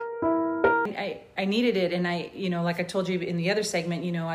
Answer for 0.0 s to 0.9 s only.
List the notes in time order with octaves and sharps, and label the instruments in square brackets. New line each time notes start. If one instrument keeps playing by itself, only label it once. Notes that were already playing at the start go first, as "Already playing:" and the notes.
Already playing: [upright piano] A#4
E4
A#4